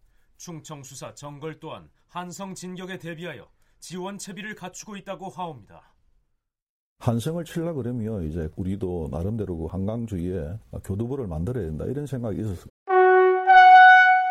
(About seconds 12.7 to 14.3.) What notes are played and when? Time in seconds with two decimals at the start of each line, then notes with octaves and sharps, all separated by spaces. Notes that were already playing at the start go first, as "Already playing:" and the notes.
12.89 F#4
13.47 F#5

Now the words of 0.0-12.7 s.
충청수사 정걸 또한 한성 진격에 대비하여 지원 채비를 갖추고 있다고 하옵니다. 한성을 칠라 그러면 이제 우리도 나름대로 그 한강 주위에 교두보를 만들어야 된다 이런 생각이 있었을